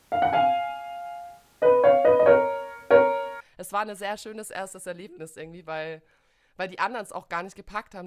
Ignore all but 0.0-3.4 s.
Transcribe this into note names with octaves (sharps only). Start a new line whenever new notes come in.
F5
F#5
F5 G#5
B4 D#5
C#5 F5
B4 D#5
D#5
A#4 C#5
A#4 C#5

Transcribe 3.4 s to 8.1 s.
es war ein sehr schönes erstes Erlebnis irgendwie, weil weil die anderen es auch gar nicht gepackt haben.